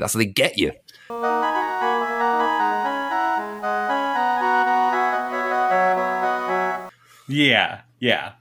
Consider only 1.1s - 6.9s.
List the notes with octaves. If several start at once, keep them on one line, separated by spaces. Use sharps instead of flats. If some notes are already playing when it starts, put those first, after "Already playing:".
Already playing: A#3
D#5 F#5
D#4
G#5 B5
F#4 B5
F#5 A#5
A#3 G#5 B5
E5 G#5
A#3
F#5 A#5
D#4
G#5 B5
G#3 F#5 A#5
C#4 G#5 B5
E4 F#5 A#5
G#3
G#3 D#5 F#5
C#4 G#5 B5
B3 F#5 A#5
G#5
F#4 F#5 A#5
B3 F#5 A#5
F#4 E5 G#5
D#5 F#5
B3
C#5 E5
F#4
D#5 F#5
F#3 C#5 E5
B3 C#5 E5
F#4 D#5 F#5
F#3 E5 G#5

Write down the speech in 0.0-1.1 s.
That's how they get you.